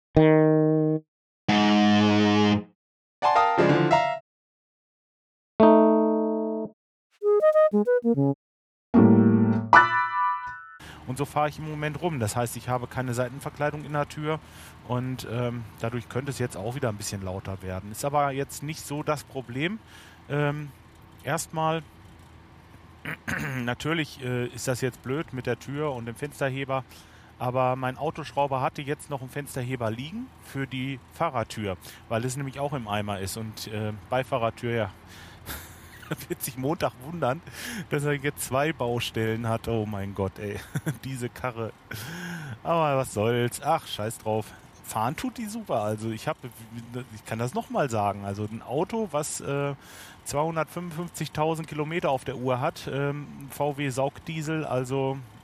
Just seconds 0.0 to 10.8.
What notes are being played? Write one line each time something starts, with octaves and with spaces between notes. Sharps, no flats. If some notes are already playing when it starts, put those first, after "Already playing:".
D#3
G#2
D5 F#5 G#5 A5 C6
A#4 F5 G5 A5 D#6
C#3 F3 G#3 D5
D3 E3 F3
E5 F5 A#5
A3 D#4
G#4
D#5
D#5
G#3
B4
A#3
C#3
A2 G3 A3 A#3
B5 D6 E6 F#6 A6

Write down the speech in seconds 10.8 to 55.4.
Und so fahre ich im Moment rum. Das heißt, ich habe keine Seitenverkleidung in der Tür und ähm, dadurch könnte es jetzt auch wieder ein bisschen lauter werden. Ist aber jetzt nicht so das Problem. Ähm, erstmal, natürlich äh, ist das jetzt blöd mit der Tür und dem Fensterheber, Aber mein Autoschrauber hatte jetzt noch einen Fensterheber liegen für die Fahrertür, weil es nämlich auch im Eimer ist. Und äh, Beifahrertür, ja, wird sich Montag wundern, dass er jetzt zwei Baustellen hat. Oh mein Gott, ey, diese Karre. Aber was soll's. Ach, scheiß drauf. Fahren tut die super. Also ich habe, ich kann das nochmal sagen. Also ein Auto, was äh, 255.000 Kilometer auf der Uhr hat, ähm, VW Saugdiesel, also